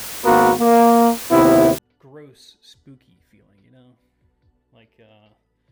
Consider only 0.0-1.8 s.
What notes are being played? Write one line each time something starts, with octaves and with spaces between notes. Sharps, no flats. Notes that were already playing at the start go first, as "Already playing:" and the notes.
G#1 A#3 B3 F#4 A#4
A#3
D#2 C3 B3 E4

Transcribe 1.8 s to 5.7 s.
gross, spooky feeling, you know, like uh,